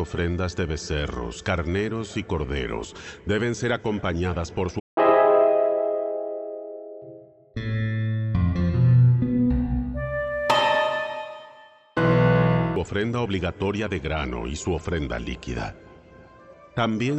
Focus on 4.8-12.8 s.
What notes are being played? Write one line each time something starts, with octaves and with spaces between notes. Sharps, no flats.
E4 G4 G#4 C5 D#5 E5
A2
F2
F3
B2
B3
C2
D5
D#5 A5
B1 E3 B4 C6 F#6